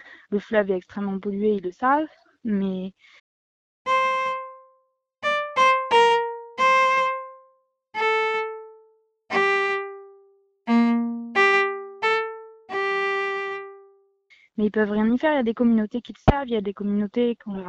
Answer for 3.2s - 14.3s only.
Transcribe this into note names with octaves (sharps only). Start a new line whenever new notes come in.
C5
D5
C5
A#4
C5
A4
G4
A#3
G4
A4
G4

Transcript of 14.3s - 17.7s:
mais ils peuvent rien y faire. Il y a des communautés qui le savent, il y a des communautés qu'on leur